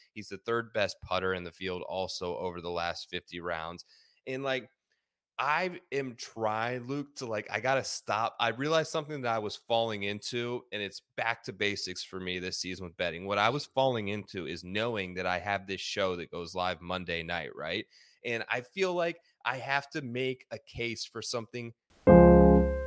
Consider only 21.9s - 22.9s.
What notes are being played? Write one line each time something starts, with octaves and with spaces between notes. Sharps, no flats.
C#2 C#3 F3 G#3 C5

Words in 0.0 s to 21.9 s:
He's the third best putter in the field also over the last 50 rounds. And like I am trying, Luke, to like, I got to stop. I realized something that I was falling into, and it's back to basics for me this season with betting. What I was falling into is knowing that I have this show that goes live Monday night, right? And I feel like I have to make a case for something